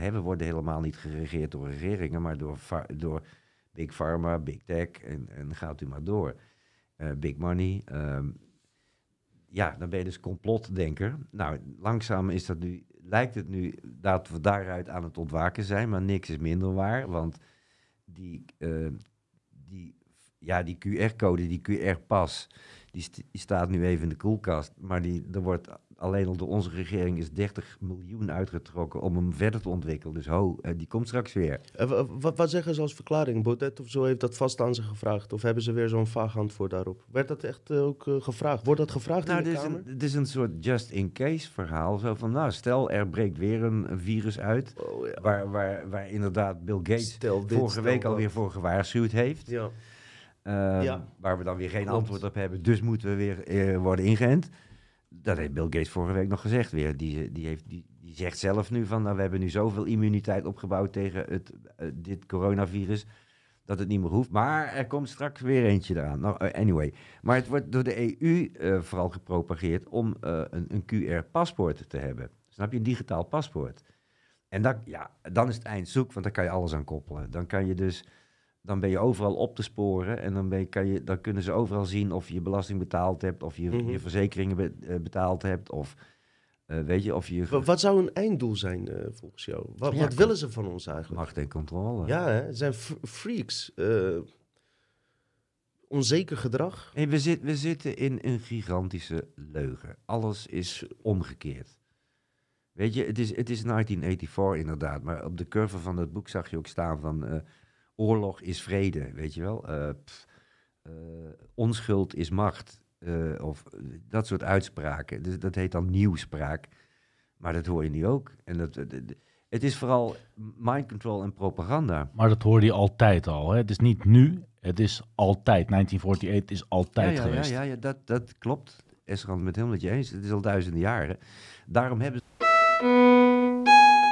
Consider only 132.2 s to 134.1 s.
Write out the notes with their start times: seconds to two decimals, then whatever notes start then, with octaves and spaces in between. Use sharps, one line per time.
132.41 E5
132.82 B3
133.66 G#5